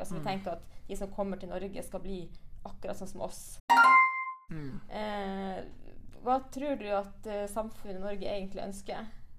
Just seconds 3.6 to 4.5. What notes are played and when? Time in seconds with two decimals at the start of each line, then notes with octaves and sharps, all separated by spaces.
3.70 A#5
3.77 F6
3.84 C6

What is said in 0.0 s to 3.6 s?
Altså Vi tenker at de som kommer til Norge, skal bli akkurat sånn som oss.